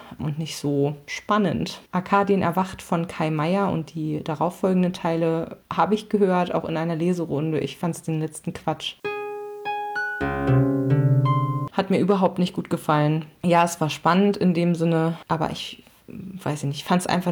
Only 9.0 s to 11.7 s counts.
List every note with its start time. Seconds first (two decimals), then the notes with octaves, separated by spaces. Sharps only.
9.04 G#4
9.65 G#5
9.95 F#6
10.21 C#2
10.47 C3
10.90 D3
11.25 C6